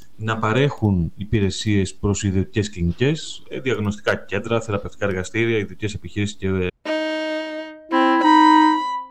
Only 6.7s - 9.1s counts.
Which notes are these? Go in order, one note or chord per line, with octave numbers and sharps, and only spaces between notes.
D#4
C4 E4
D#4 B5